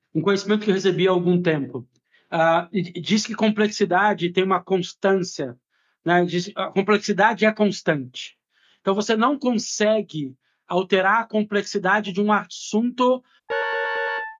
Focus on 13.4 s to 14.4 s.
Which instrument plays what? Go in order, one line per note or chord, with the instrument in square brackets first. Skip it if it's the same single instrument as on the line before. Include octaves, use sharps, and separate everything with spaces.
[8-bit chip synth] A#4 C#5 F#6 [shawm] A5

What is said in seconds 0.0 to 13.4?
um, conhecimento que eu recebi há algum tempo. Uh, diz que complexidade tem uma constância. Né? Diz, a complexidade é constante. Então, você não consegue alterar a complexidade de um assunto